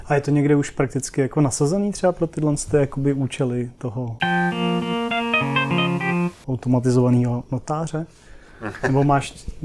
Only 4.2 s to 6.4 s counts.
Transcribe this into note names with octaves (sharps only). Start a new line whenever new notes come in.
F3 G5
A#3
A#3
A#3 F5
D#5
C#3
C5
F3
D#5
F3 G4